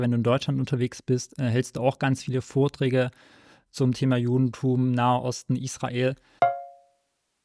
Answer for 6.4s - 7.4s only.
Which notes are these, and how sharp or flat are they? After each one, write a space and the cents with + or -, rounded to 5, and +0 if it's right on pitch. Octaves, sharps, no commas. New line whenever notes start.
C#5 +0 F5 +0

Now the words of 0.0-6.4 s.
Wenn du in Deutschland unterwegs bist, äh, hältst du auch ganz viele Vorträge zum Thema Judentum, Nahe Osten, Israel.